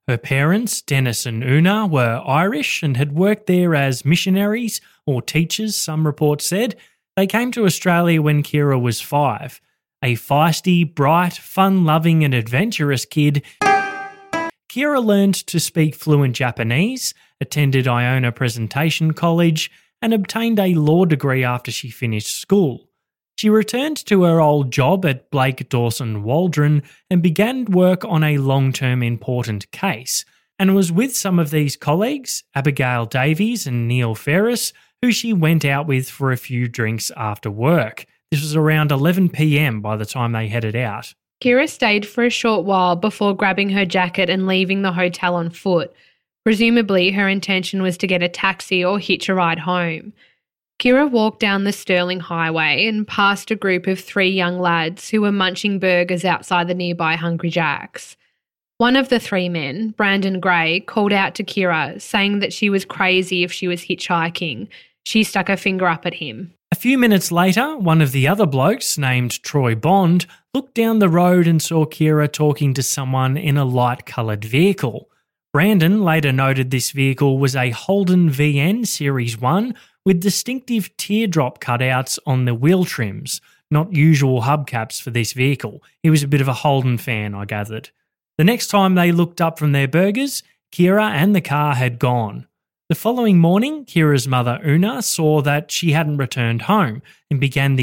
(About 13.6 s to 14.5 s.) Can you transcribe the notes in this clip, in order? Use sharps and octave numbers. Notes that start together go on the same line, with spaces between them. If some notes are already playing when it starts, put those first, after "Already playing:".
G4 G#4
E4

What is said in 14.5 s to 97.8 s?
Ciara learned to speak fluent Japanese, attended Iona Presentation College, and obtained a law degree after she finished school. She returned to her old job at Blake Dawson Waldron and began work on a long term important case, and was with some of these colleagues, Abigail Davies and Neil Ferris, who she went out with for a few drinks after work. This was around 11 pm by the time they headed out. Ciara stayed for a short while before grabbing her jacket and leaving the hotel on foot. Presumably, her intention was to get a taxi or hitch a ride home. Ciara walked down the Stirling Highway and passed a group of three young lads who were munching burgers outside the nearby Hungry Jack's. One of the three men, Brandon Gray, called out to Ciara, saying that she was crazy if she was hitchhiking. She stuck her finger up at him. A few minutes later, one of the other blokes, named Troy Bond, looked down the road and saw Kira talking to someone in a light coloured vehicle. Brandon later noted this vehicle was a Holden VN Series 1 with distinctive teardrop cutouts on the wheel trims, not usual hubcaps for this vehicle. He was a bit of a Holden fan, I gathered. The next time they looked up from their burgers, Ciara and the car had gone. The following morning, Ciara's mother Una saw that she hadn't returned home and began the